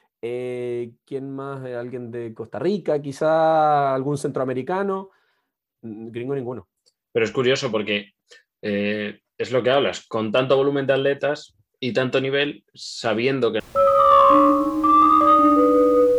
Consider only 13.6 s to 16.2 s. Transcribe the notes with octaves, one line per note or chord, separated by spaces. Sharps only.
C#5 E6
D#6
C#5 D6
C#5 C#6
C6
D4 C#6
D#4
D#4
D#4 D6
D#4 D#6
D5 D#6
D4
B4
B4
B4